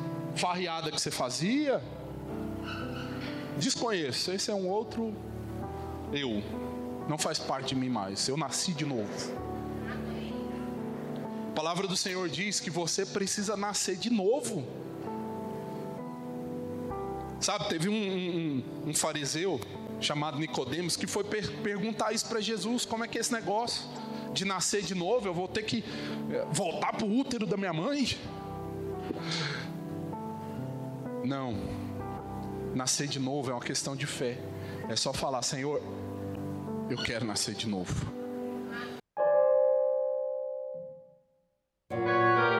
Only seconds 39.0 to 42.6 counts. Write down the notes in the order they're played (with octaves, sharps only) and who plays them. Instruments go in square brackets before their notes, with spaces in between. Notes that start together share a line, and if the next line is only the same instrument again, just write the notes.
[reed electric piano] C5 D5 G#5
[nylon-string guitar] A#2 F#3
[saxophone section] B4 C#5
[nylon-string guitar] A3 [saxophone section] G4 A#4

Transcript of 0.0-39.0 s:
farriada que você fazia? Desconheço. Esse é um outro eu. Não faz parte de mim mais. Eu nasci de novo. A palavra do Senhor diz que você precisa nascer de novo. Sabe, teve um, um, um fariseu chamado Nicodemos que foi per perguntar isso para Jesus, como é que é esse negócio? de nascer de novo, eu vou ter que eh, voltar para o útero da minha mãe? Não. Nascer de novo é uma questão de fé. É só falar, Senhor, eu quero nascer de novo.